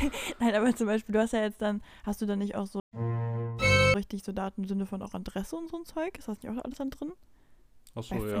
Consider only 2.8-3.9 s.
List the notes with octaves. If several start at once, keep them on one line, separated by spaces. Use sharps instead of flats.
A#2
G1 C5 E6 G6 C#7